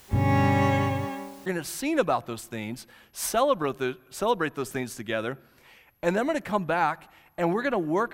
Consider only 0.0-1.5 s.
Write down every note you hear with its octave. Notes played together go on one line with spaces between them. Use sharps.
G2 B2 D3 G3 C#4 C#5